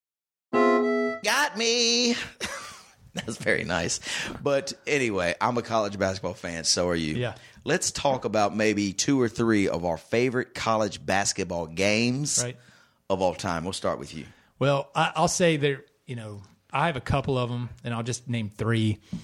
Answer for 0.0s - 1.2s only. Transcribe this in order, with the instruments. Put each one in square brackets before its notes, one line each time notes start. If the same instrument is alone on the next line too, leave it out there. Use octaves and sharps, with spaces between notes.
[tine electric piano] B3 G#4 [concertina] C4 F4 E5
[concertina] E5